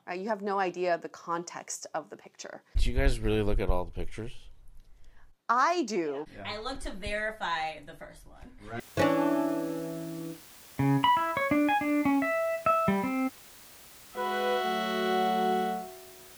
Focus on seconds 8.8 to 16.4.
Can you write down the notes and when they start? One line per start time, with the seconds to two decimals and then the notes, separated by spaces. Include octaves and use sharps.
8.97 E3 C#4 D4
10.79 C#3
11.04 B5
11.17 E4
11.37 C#5
11.51 D4
11.69 G#5
11.81 D4
12.05 C#4
12.22 E5
12.66 E5
12.88 G3
13.03 C4
14.17 G#3 F#4 B4 E5
14.64 F#3 A3 F#5